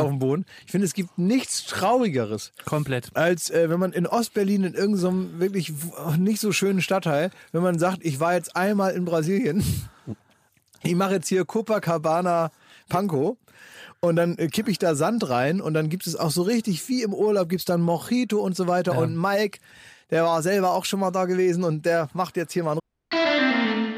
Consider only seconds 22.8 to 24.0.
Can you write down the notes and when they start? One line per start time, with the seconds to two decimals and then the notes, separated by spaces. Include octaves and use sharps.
23.13 E4
23.26 D4
23.38 C4
23.51 A#3
23.64 A3